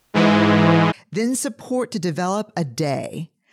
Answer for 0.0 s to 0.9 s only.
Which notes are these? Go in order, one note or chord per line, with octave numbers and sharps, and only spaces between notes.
G#2 E3 G#3